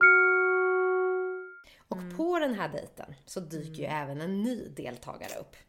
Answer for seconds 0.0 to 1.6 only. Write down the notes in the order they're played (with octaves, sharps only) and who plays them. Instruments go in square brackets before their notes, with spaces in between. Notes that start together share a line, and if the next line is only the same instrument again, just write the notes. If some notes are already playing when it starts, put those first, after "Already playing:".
[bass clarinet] F#4 [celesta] F6 C#7